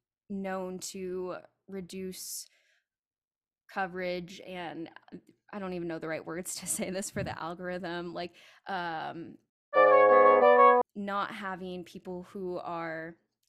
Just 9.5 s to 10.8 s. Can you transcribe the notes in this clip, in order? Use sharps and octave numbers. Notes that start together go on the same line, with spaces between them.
G#2 D5
D5
C#5
B3 C#5
C#5
B3 D5
C#5